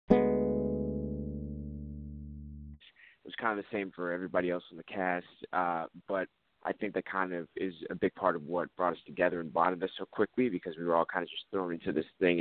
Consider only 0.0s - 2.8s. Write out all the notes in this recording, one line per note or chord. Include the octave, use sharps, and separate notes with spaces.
D2 G#3 B3